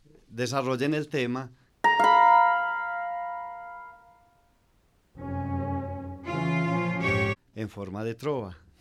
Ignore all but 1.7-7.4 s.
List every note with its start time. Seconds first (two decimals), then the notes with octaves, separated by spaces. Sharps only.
1.84 A#5
1.99 F5 B5
5.16 F1 F#2 C#4
6.27 C#3 E3 C#4 F4
6.68 A#2 F3 C#4
7.02 A#1 F2 G#2 G4 C#5